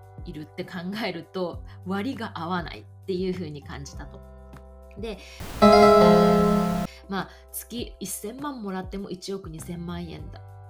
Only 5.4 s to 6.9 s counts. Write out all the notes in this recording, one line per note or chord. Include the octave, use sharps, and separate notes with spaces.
G#3 E5
F5
E5
F3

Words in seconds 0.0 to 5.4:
いるって考えると割が合わないっていうふうに感じたと。で、